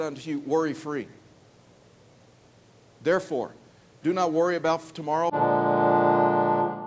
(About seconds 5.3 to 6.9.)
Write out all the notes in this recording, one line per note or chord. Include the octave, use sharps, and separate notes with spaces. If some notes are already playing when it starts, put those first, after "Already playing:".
A#2 D3 F3 G#3 D4